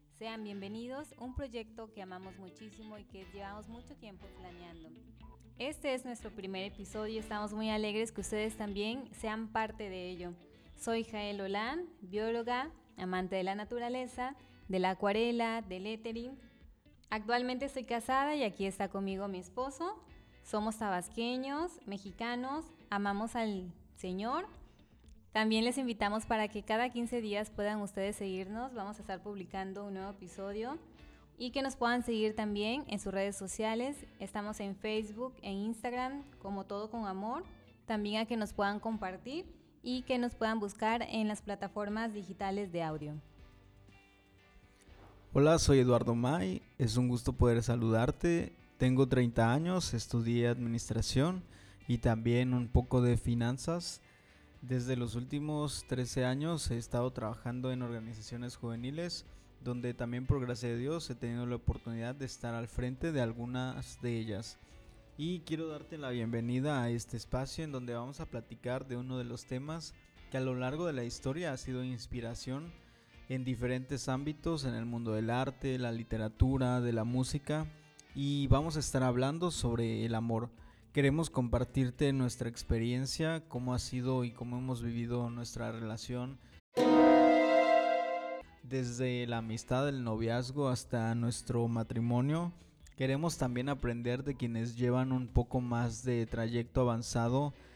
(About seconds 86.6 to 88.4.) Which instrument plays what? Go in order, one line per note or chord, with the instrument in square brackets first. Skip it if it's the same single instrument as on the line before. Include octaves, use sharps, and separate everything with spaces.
[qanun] B3 D#4 [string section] C5 E5 F5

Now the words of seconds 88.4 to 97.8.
desde la amistad, el noviazgo hasta nuestro matrimonio. Queremos también aprender de quienes llevan un poco más de trayecto avanzado